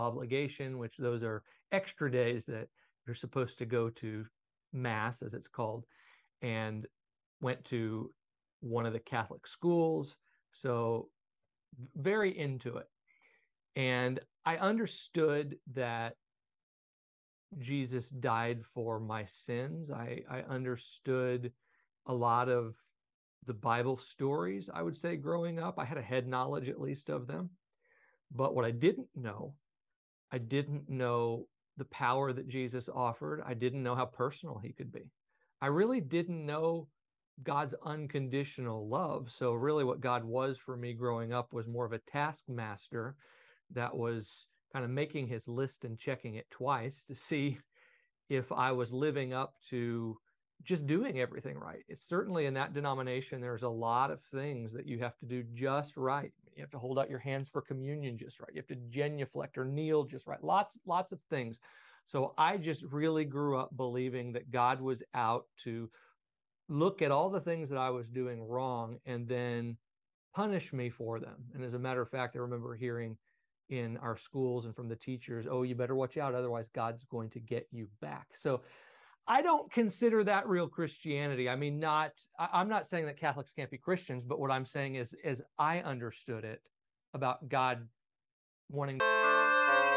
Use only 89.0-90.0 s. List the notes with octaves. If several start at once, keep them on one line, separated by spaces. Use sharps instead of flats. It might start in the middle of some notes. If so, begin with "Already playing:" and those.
Already playing: A3 C5
D4
C#3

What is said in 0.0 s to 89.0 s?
obligation, which those are extra days that you're supposed to go to mass, as it's called, and went to one of the Catholic schools. So very into it. And I understood that Jesus died for my sins. I, I understood a lot of the Bible stories, I would say, growing up. I had a head knowledge, at least, of them. But what I didn't know, I didn't know the power that Jesus offered. I didn't know how personal he could be. I really didn't know God's unconditional love. So, really, what God was for me growing up was more of a taskmaster that was kind of making his list and checking it twice to see if I was living up to just doing everything right. It's certainly in that denomination, there's a lot of things that you have to do just right. You have to hold out your hands for communion just right. You have to genuflect or kneel just right. Lots, lots of things. So I just really grew up believing that God was out to look at all the things that I was doing wrong and then punish me for them. And as a matter of fact, I remember hearing in our schools and from the teachers oh you better watch out otherwise god's going to get you back. So i don't consider that real christianity. I mean not I, am not saying that catholics can't be christians but what i'm saying is as i understood it about god wanting